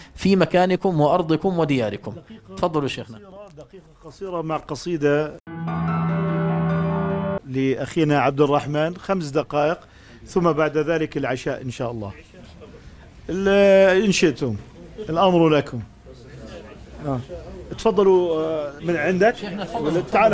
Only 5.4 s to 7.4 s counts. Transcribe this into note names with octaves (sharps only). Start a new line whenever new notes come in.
E3
E2 D6
E2 E6
G3
E3
E2
G3 D6
G2
G3